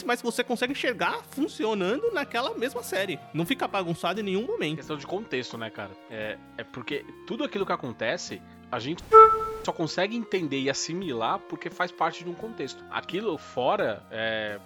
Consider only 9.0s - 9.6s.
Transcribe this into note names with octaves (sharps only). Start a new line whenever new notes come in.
A4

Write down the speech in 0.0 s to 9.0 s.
mas você consegue enxergar funcionando naquela mesma série. Não fica bagunçado em nenhum momento. Questão de contexto, né, cara? É, é porque tudo aquilo que acontece a gente